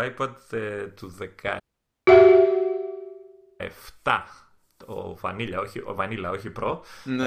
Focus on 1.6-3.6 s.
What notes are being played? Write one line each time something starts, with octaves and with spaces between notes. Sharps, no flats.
F#4 G4 E5 F#5